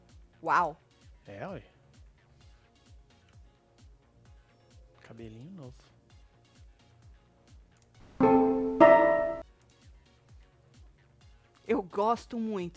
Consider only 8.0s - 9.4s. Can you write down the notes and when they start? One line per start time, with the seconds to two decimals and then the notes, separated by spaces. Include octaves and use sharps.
8.21 C4 A4
8.81 E4 D5 E5 A#5